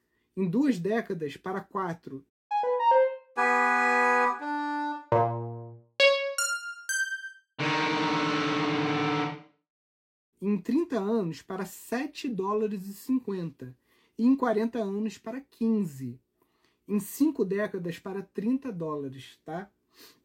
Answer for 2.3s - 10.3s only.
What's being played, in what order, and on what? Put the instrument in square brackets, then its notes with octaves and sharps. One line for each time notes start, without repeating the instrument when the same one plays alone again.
[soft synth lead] G#5
B4
A#5
C5
[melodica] B3 G4 B4 G#5
D4
[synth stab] A#2
C#5
F6
G6
[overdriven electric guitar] D3 D#3